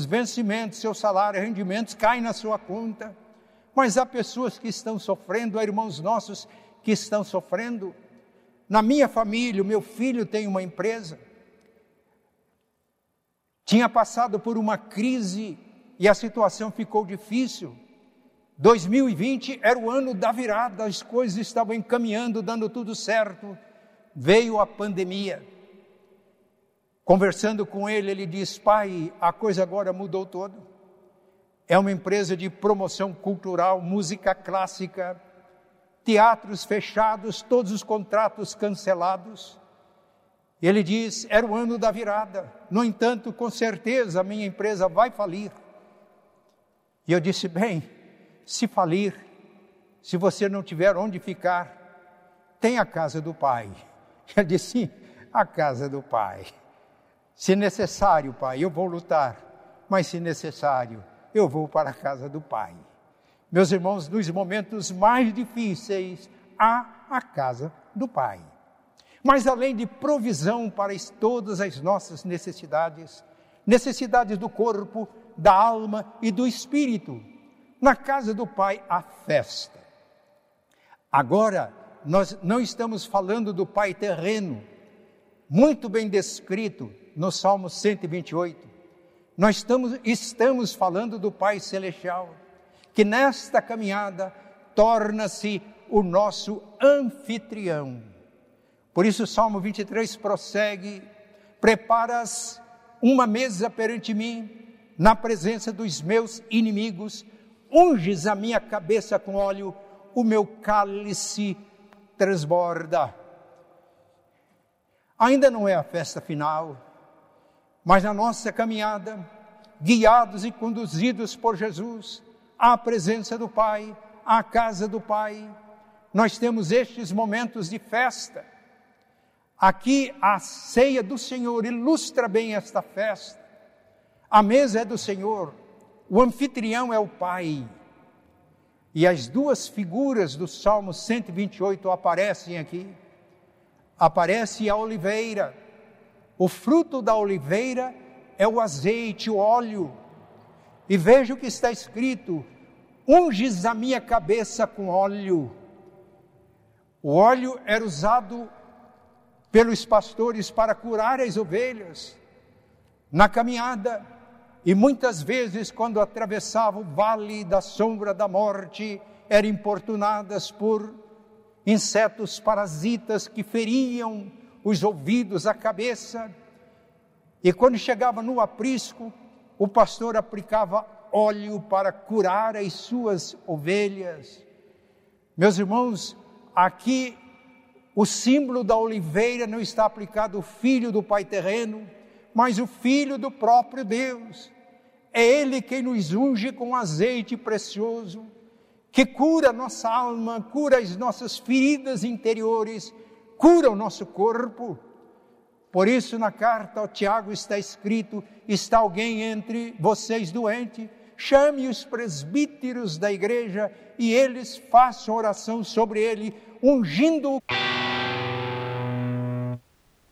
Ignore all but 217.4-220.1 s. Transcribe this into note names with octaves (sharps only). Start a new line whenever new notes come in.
B2 G4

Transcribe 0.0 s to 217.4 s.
vencimentos, seu salário, rendimentos caem na sua conta mas há pessoas que estão sofrendo, há irmãos nossos que estão sofrendo. Na minha família, o meu filho tem uma empresa. Tinha passado por uma crise e a situação ficou difícil. 2020 era o ano da virada, as coisas estavam encaminhando, dando tudo certo. Veio a pandemia. Conversando com ele, ele diz: Pai, a coisa agora mudou toda é uma empresa de promoção cultural, música clássica, teatros fechados, todos os contratos cancelados. Ele diz: era o ano da virada. No entanto, com certeza a minha empresa vai falir. E eu disse: bem, se falir, se você não tiver onde ficar, tem a casa do pai. Ele disse: sim, a casa do pai. Se necessário, pai, eu vou lutar, mas se necessário, eu vou para a casa do Pai. Meus irmãos, nos momentos mais difíceis, há a casa do Pai. Mas além de provisão para todas as nossas necessidades, necessidades do corpo, da alma e do espírito, na casa do Pai há festa. Agora, nós não estamos falando do Pai terreno, muito bem descrito no Salmo 128. Nós estamos, estamos falando do Pai Celestial, que nesta caminhada torna-se o nosso anfitrião. Por isso, o Salmo 23 prossegue: Preparas uma mesa perante mim, na presença dos meus inimigos, unges a minha cabeça com óleo, o meu cálice transborda. Ainda não é a festa final, mas na nossa caminhada, guiados e conduzidos por Jesus à presença do Pai, à casa do Pai, nós temos estes momentos de festa. Aqui a ceia do Senhor ilustra bem esta festa. A mesa é do Senhor, o anfitrião é o Pai. E as duas figuras do Salmo 128 aparecem aqui. Aparece a oliveira, o fruto da oliveira é o azeite, o óleo. E veja o que está escrito: unges a minha cabeça com óleo. O óleo era usado pelos pastores para curar as ovelhas na caminhada. E muitas vezes, quando atravessavam o vale da sombra da morte, eram importunadas por insetos parasitas que feriam os ouvidos, a cabeça. E quando chegava no aprisco, o pastor aplicava óleo para curar as suas ovelhas. Meus irmãos, aqui o símbolo da oliveira não está aplicado ao filho do Pai terreno, mas o filho do próprio Deus. É Ele quem nos unge com azeite precioso, que cura nossa alma, cura as nossas feridas interiores, cura o nosso corpo. Por isso, na carta ao Tiago está escrito: está alguém entre vocês doente? Chame os presbíteros da igreja e eles façam oração sobre ele, ungindo-o